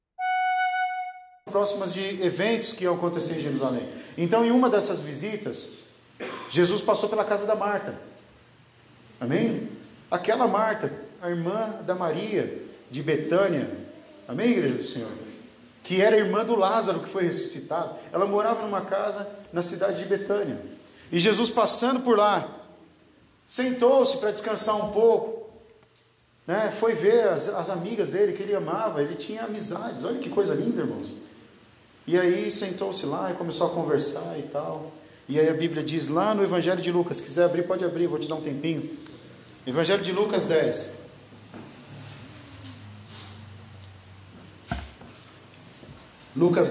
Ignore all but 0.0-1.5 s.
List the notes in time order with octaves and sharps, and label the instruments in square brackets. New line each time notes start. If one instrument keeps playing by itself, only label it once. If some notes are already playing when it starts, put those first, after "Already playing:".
[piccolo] F#5